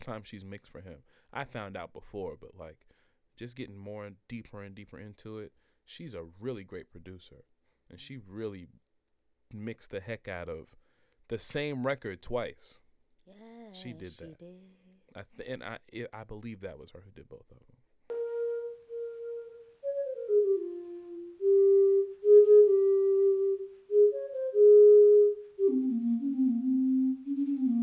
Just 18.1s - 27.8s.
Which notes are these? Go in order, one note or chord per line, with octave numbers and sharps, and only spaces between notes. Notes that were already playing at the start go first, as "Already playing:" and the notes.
Already playing: A#4
A#4
C#5
C#5
C5
A#4
G#4
G4
F4
G4
G#4
G#4
G4
G#4
C#5
C5
G#4
G4
C4
C4
A#3
A#3
C#4
C4
A#3
C4
C#4
C#4
C#4
C4
A#3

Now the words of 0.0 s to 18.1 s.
time she's mixed for him i found out before but like just getting more and deeper and deeper into it she's a really great producer and she really mixed the heck out of the same record twice Yeah, She did that. did. I th- and I it, I believe that was her who did both of them.